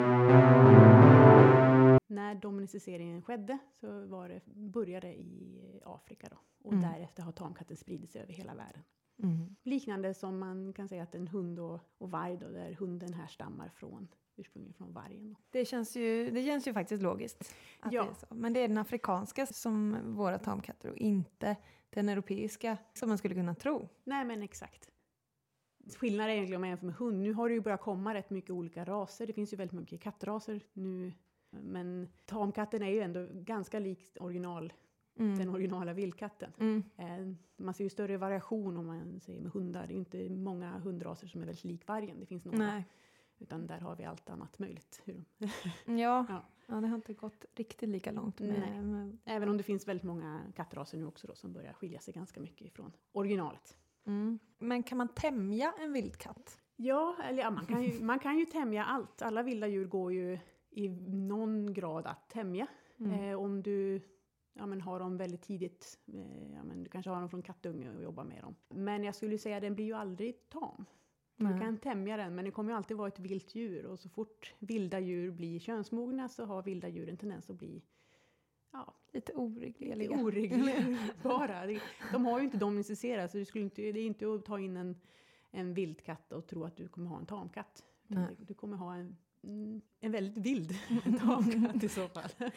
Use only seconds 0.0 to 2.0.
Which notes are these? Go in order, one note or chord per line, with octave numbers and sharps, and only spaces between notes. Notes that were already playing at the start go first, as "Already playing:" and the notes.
Already playing: B2
C3
A2
D3
C3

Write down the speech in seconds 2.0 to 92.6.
när domesticeringen skedde så var det, började i Afrika då. Och Mm. därefter har tamkatten spridit sig över hela världen. Mm. Liknande som man kan säga att en hund och, och varg då, där hunden härstammar från ursprungligen från vargen. Det, känns ju, det känns ju faktiskt logiskt. Ja. det är så. Men det är den afrikanska som våra tamkatter och inte den europeiska som man skulle kunna tro. Nej men exakt. Skillnaden är egentligen om man jämför med hund. Nu har det ju börjat komma rätt mycket olika raser. Det finns ju väldigt mycket kattraser nu. Men tamkatten är ju ändå ganska lik original, den originala vildkatten. Mm. Eh, Man ser ju större variation om man säger med hundar. Det är inte många hundraser som är väldigt lik vargen. Det finns några. Nej. Utan där har vi allt annat möjligt. Ja, Ja. ja, det har inte gått riktigt lika långt. Med, Nej. med, Även om det finns väldigt många kattraser nu också då, som börjar skilja sig ganska mycket ifrån originalet. mm. Men kan man tämja en vildkatt? Ja, eller ja, man, kan ju, man kan ju tämja allt. Alla vilda djur går ju i någon grad att tämja. Eh, om du ja, men har dem väldigt tidigt, eh, ja, men du kanske har dem från kattunge och jobbar med dem. Men jag skulle säga att den blir ju aldrig tam. Du Nej. kan tämja den, men det kommer ju alltid vara ett vilt djur. Och så fort vilda djur blir könsmogna så har vilda djur en tendens att bli ja, Lite lite oreglerliga. oreglerbara. De har ju inte domesticerats, så du skulle inte, det är inte att ta in en, en vildkatt och tro att du kommer ha en tamkatt. Du kommer ha en, mm, en väldigt vild tamkatt i så fall.